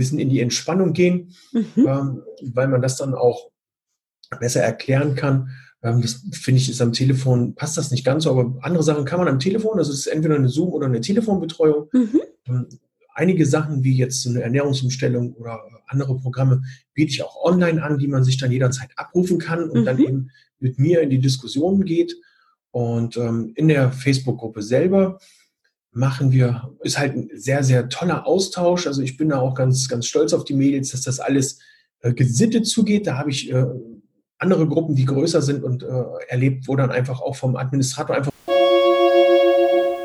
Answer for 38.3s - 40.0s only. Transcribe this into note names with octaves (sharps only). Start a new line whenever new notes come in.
F4 C#5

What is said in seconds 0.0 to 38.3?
bisschen in die Entspannung gehen, mhm. Ähm, weil man das dann auch besser erklären kann. Ähm, das finde ich ist am Telefon, passt das nicht ganz so, aber andere Sachen kann man am Telefon, also es ist entweder eine Zoom- oder eine Telefonbetreuung. Einige Sachen wie jetzt so eine Ernährungsumstellung oder andere Programme biete ich auch online an, die man sich dann jederzeit abrufen kann und mhm. dann eben mit mir in die Diskussion geht. Und ähm, in der Facebook-Gruppe selber machen wir, ist halt ein sehr, sehr toller Austausch. Also ich bin da auch ganz, ganz stolz auf die Mädels, dass das alles äh, gesittet zugeht. Da habe ich äh, andere Gruppen, die größer sind und äh, erlebt, wo dann einfach auch vom Administrator einfach